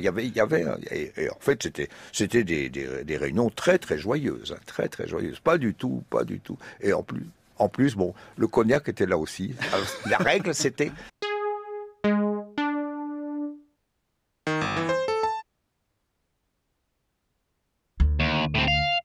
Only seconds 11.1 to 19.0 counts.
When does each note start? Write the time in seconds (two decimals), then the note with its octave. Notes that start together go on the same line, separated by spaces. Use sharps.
11.22 G#4
12.04 G#3
12.58 D4
14.47 D#3
14.61 G1
14.77 E3
14.89 C5
15.08 A4
15.23 A5
18.00 D2
18.20 D#2
18.55 A2 C4
18.68 F5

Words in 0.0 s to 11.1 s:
y avait, il y avait, et, et en fait, c'était, c'était des, des, des réunions très, très joyeuses, hein, très, très joyeuses. Pas du tout, pas du tout. Et en plus, en plus, bon, le cognac était là aussi. La règle, c'était